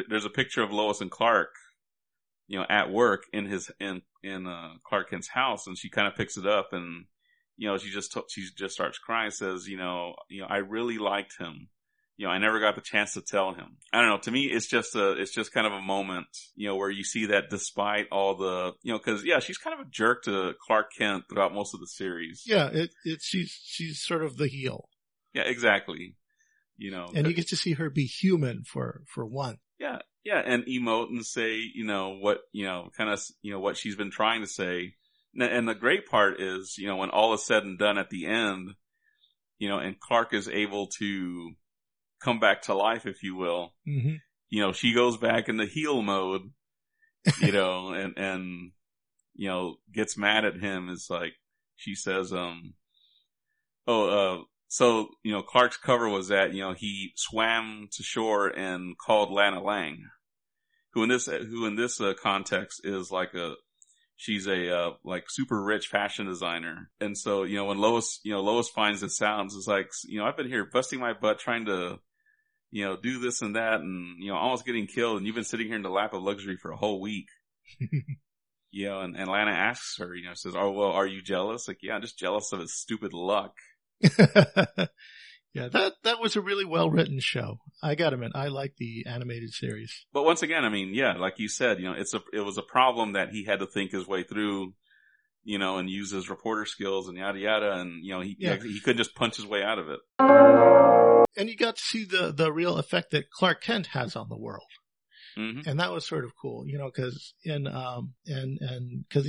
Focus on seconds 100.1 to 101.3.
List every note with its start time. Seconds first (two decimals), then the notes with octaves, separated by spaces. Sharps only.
100.19 C4
100.28 A#2 C#4
100.56 F3 A#3
100.85 D#3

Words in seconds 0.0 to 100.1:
There's a picture of Lois and Clark, you know, at work in his in in uh, Clark Kent's house, and she kind of picks it up, and you know, she just t- she just starts crying. Says, you know, you know, I really liked him. You know, I never got the chance to tell him. I don't know. To me, it's just a, it's just kind of a moment, you know, where you see that despite all the, you know, cause yeah, she's kind of a jerk to Clark Kent throughout most of the series. Yeah. It, it, she's, she's sort of the heel. Yeah, exactly you know. And you get to see her be human for, for one. Yeah. Yeah. And emote and say, you know, what, you know, kind of, you know, what she's been trying to say. And the great part is, you know, when all is said and done at the end, you know, and Clark is able to come back to life, if you will, mm-hmm. you know, she goes back into heel mode, you know, and, and, you know, gets mad at him. Is like, she says, um, oh, uh, so, you know, Clark's cover was that, you know, he swam to shore and called Lana Lang, who in this, who in this uh, context is like a, she's a, uh, like super rich fashion designer. And so, you know, when Lois, you know, Lois finds it sounds, it's like, you know, I've been here busting my butt trying to, you know, do this and that and, you know, almost getting killed and you've been sitting here in the lap of luxury for a whole week. you know, and, and Lana asks her, you know, says, oh, well, are you jealous? Like, yeah, I'm just jealous of his stupid luck. yeah, that that was a really well written show. I got to admit, I like the animated series. But once again, I mean, yeah, like you said, you know, it's a it was a problem that he had to think his way through. You know, and use his reporter skills and yada yada, and you know, he Yeah. he couldn't just punch his way out of it.